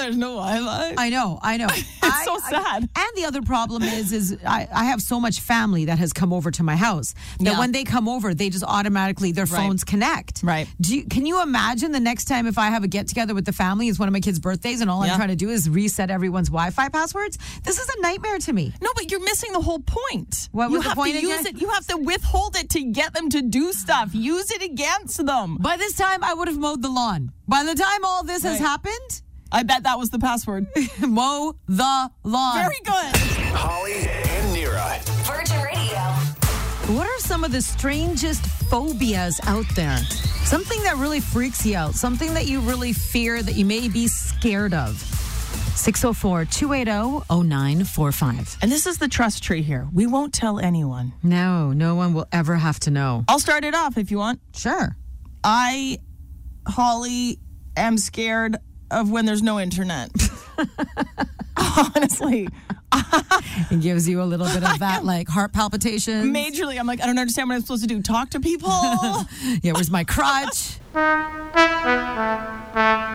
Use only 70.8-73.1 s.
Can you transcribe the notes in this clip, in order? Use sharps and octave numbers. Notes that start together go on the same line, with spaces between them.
D#4
E4
B3
A3
A3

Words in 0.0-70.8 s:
There's no Wi-Fi. I know, I know. it's so sad. and the other problem is, is I, I have so much family that has come over to my house that Yeah. when they come over, they just automatically their Right. phones connect. Right. Do you, can you imagine the next time if I have a get together with the family? It's one of my kids' birthdays, and all Yeah. I'm trying to do is reset everyone's Wi-Fi passwords. This is a nightmare to me. No, but you're missing the whole point. What you was the have point to use again? it. You have to withhold it to get them to do stuff. Use it against them. By this time, I would have mowed the lawn. By the time all this has Right. happened, I bet that was the password. mow the lawn. Very good. Holly and Nira. Virgin Radio. What are some of the strangest phobias out there? Something that really freaks you out, something that you really fear that you may be scared of. 604 280 0945. And this is the trust tree here. We won't tell anyone. No, no one will ever have to know. I'll start it off if you want. Sure. I, Holly, am scared of when there's no internet. Honestly, It gives you a little bit of that, like heart palpitation. majorly, I'm like, I don't understand what I'm supposed to do. Talk to people. Yeah, where's my crutch?